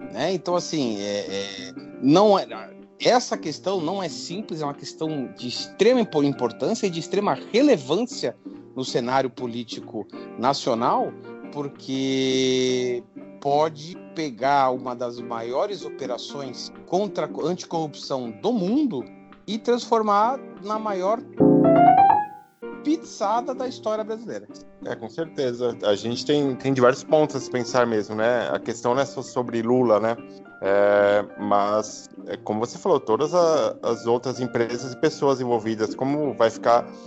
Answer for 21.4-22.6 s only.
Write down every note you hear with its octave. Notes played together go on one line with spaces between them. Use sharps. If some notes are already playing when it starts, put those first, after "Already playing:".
Already playing: D3 F3 G#3 C4
E5
F5
F#5
G5
G#5